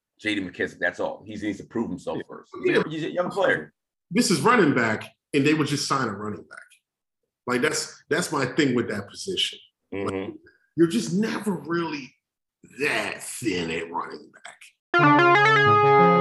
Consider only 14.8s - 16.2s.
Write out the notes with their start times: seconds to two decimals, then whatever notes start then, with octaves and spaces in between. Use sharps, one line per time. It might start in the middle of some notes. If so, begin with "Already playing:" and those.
14.94 F4
14.98 D3
15.03 C#3 D4
15.19 F4
15.35 G#4
15.45 A4
15.56 G#4
15.66 A2
15.82 C#3
15.98 F3